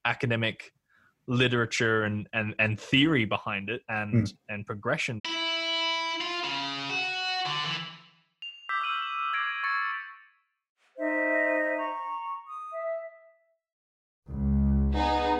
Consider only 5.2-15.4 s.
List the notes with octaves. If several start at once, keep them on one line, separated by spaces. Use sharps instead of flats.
E4
F4
C#3
F#4
D3
E3
F7
D6 E6 G6 B6
C#6 E6 F6 D#7 F#7
E7
D6 G#6 A#6 C7 D7
C#6 A6 C#7
D#4 C5 E5
A#5 C#6
D#6
E5
C#2
B3 D#4 G#4